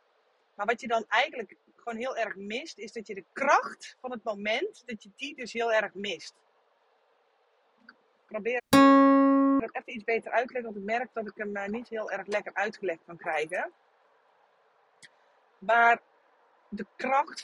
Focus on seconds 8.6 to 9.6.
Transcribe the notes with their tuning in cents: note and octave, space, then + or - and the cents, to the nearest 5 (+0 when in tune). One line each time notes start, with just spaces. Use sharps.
C#4 -20